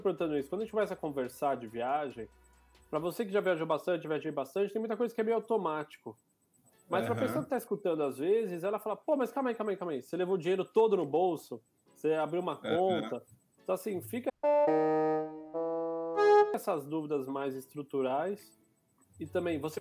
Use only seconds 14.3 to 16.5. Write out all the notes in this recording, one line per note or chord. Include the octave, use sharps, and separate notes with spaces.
D4
D#3
E3
G#4